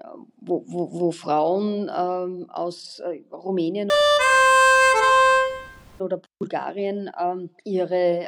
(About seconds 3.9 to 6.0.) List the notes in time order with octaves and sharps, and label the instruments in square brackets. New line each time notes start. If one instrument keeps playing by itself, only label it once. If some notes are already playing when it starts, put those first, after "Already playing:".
Already playing: [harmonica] D5
C5
A4
C5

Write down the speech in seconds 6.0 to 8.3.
oder Bulgarien ähm, ihre,